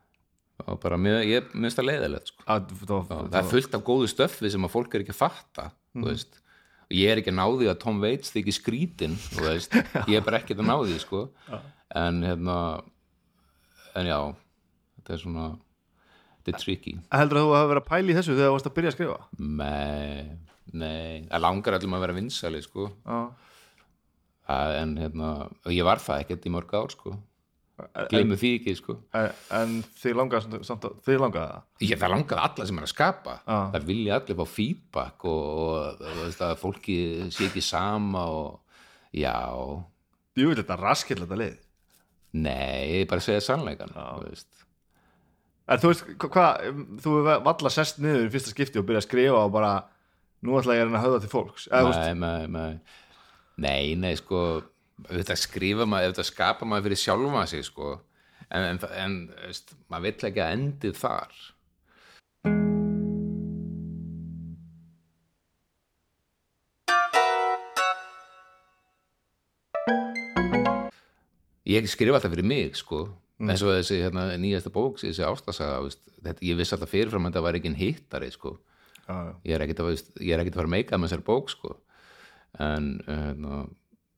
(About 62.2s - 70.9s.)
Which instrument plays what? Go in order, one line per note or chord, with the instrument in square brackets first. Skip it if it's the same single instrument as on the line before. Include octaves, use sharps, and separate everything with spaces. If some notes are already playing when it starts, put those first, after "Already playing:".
[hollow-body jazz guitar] E2 G#3
[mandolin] F4 D6 G6
F#4 A#4 B4 E5
C#5 F#5 E6
[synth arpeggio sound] D5 E5
A#3 B4 G5 G#6
C7
B1 F#3 F4 B5 G#6 C#7
B2 G#3 B3 B4 G#5 C#7
C#5 F5 G#5 C6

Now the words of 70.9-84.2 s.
ég skrifa alltaf fyrir mig sko eins og þessi hérna, nýjasta bók þessi ástasaga, ég vissi alltaf fyrirfram að þetta var ekki hittari sko já, já. ég er ekkert að, að fara að meika með þessari bók sko en hérna